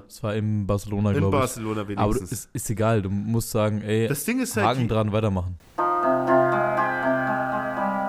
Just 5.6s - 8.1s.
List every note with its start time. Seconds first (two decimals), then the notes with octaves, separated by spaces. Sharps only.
5.78 F3 D#4
6.03 C3
6.27 C3 F4
6.52 G#3
6.77 G#3 G4
7.03 C3
7.27 G#3
7.52 G#3
7.77 G3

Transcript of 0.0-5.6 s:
Das war im Barcelona, In glaube ich. Barcelona Aber wenigstens. ist, ist egal, du musst sagen, ey, Das Ding ist halt, Haken die- dran, weitermachen.